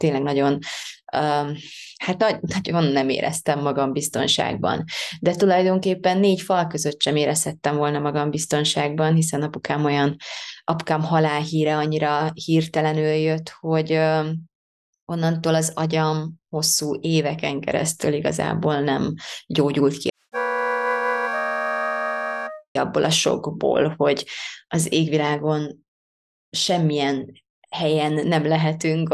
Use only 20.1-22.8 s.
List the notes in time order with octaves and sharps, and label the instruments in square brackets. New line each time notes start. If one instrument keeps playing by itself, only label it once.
[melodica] A#3 C#5 G5 [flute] B4
[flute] D#5